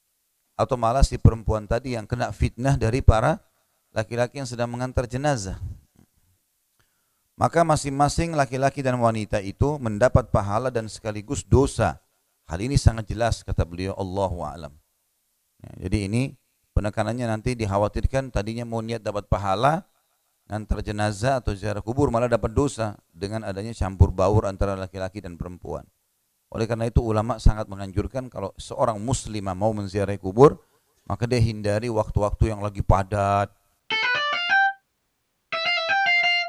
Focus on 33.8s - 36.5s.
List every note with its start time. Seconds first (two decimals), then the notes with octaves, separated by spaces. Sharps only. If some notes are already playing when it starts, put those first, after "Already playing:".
33.92 A4
34.03 B4
34.15 D5
34.33 F5
34.49 G5
35.53 E5
35.66 F5
35.77 E5
35.89 G5
36.07 F5
36.24 F5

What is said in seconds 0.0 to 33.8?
Atau malah si perempuan tadi yang kena fitnah dari para laki-laki yang sedang mengantar jenazah. Maka masing-masing laki-laki dan wanita itu mendapat pahala dan sekaligus dosa. Hal ini sangat jelas kata beliau Allahu a'lam. Ya, jadi ini penekanannya nanti dikhawatirkan tadinya mau niat dapat pahala antara jenazah atau ziarah kubur malah dapat dosa dengan adanya campur baur antara laki-laki dan perempuan. Oleh karena itu ulama sangat menganjurkan kalau seorang muslimah mau menziarahi kubur maka dia hindari waktu-waktu yang lagi padat,